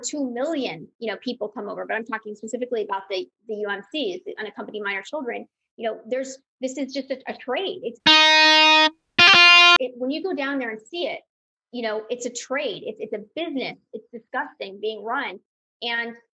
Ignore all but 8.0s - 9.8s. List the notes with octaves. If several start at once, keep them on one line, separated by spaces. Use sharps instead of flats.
D#4
F4
G4
F4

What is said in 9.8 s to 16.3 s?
it, when you go down there and see it you know it's a trade. It's, it's a business. It's disgusting being run. And